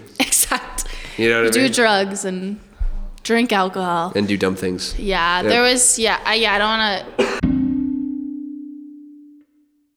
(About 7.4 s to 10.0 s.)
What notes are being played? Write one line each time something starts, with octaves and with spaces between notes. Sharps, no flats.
C4 D4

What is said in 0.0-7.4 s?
Exact. You know what I mean? do drugs and drink alcohol. and do dumb things. Yeah, Yeah. there was. Yeah, I, yeah. I don't want